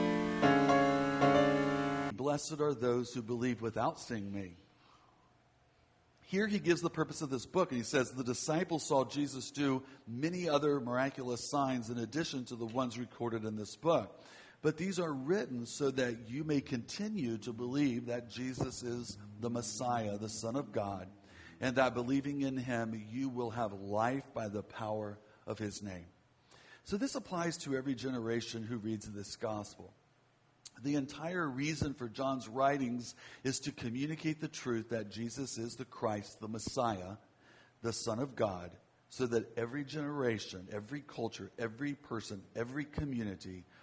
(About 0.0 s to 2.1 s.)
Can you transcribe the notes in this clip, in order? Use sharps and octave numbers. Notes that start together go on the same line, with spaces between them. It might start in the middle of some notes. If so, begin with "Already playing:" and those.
Already playing: F3 A3 D4 B5
D3 G#3 C#4 C#5 F5
C#5 F5
D3 G#3 C#4 C#5 F5
D5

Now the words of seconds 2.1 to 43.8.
Blessed are those who believe without seeing me. Here he gives the purpose of this book, and he says the disciples saw Jesus do many other miraculous signs in addition to the ones recorded in this book. But these are written so that you may continue to believe that Jesus is the Messiah, the Son of God, and that believing in him, you will have life by the power of his name. So this applies to every generation who reads this gospel. The entire reason for John's writings is to communicate the truth that Jesus is the Christ, the Messiah, the Son of God, so that every generation, every culture, every person, every community